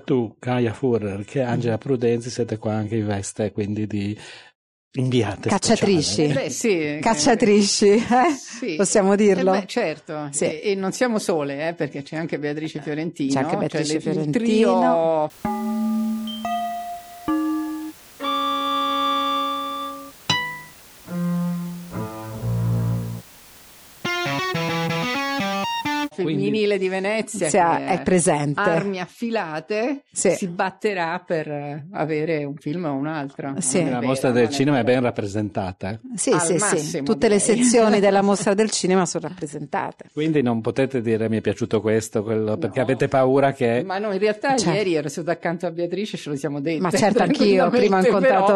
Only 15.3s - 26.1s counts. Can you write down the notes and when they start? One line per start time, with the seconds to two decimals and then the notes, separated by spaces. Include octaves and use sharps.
15.45 A3
16.27 G7
16.45 F5
17.28 D#4
18.20 C#4 D6
20.30 B5
21.04 F3
21.91 A2
22.36 A#1
24.06 F4
24.26 C#3
24.39 F#4
24.55 E3
24.69 E3
24.90 E3
25.02 B3
25.15 C#4
25.40 G3
25.64 A#5
25.86 D4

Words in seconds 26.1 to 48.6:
femminile di Venezia Sì, che è presente. armi affilate Sì. si batterà per eh, avere un film o un altro La mostra del cinema è ben rappresentata. eh. sì Al sì sì tutte le direi. sezioni della mostra del cinema sono rappresentate Quindi non potete dire mi è piaciuto questo, quello, perché No. avete paura che... ma no in realtà Certo. ieri ero seduta accanto a Beatrice ce lo siamo detti ma certo anch'io prima ho però incontrato